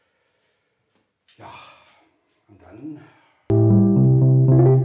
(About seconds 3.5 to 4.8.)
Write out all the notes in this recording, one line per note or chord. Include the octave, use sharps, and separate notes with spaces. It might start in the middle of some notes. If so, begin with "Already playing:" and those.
Already playing: A2 E4 G4
G3
C3
C3
C3 E4
F4
G4